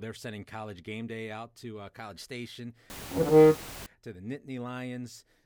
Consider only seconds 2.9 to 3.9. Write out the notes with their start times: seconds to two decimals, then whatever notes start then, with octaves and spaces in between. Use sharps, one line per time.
3.12 F#2
3.18 E3
3.24 D3
3.29 D#3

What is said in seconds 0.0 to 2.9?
They're sending College Game Day out to uh, College Station